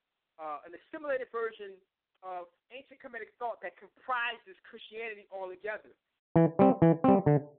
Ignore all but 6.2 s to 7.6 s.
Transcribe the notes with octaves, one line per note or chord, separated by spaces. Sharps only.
E3
G3 C4
E3
G3 C4
D3